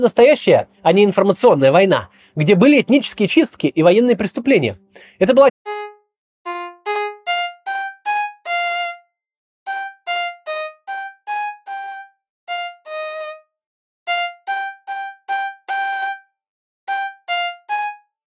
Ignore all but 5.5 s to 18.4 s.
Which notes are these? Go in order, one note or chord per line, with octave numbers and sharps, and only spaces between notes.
G#4
F4
G#4
F5
G5
G#5
F5
G5
F5
D#5
G5
G#5
G5
F5
D#5
F5
G5
G5
G5
G5
G5
F5
G#5